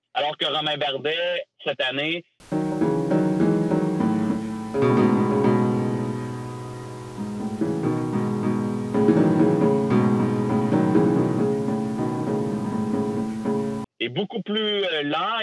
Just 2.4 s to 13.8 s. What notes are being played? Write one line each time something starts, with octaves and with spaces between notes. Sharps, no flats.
D#3 F#3
F#3
C#3 E3
D#3 F#3
E3 G#3
D#3 F#3
A2
A2
C#3
B2
A2
G#2 B2
B2
C#3
G#2 B2
G#2
A2
C#3 E3
B2 D#3
G#2 B2
G#2 B2
A2 C#3
E3
D#3 F#3
C#3 E3
A2 C#3
G#2 B2
G#2
A2 C#3
D#3 F#3
C#3 E3
E3
B2 D#3
A2 C#3
A2 C#3
B2 D#3
D#3
A2 C#3
G#2
G#2
A2
A2 C#3
A2
A2 C#3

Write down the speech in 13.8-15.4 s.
est beaucoup plus euh, lent.